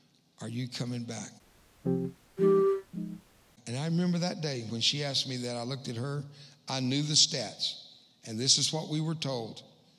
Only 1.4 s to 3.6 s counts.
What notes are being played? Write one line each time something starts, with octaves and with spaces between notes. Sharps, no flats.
C2 C3 F3 C4 G4
F3 G#3 D#4 G4
F3 G#3 D#4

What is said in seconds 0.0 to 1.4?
are you coming back?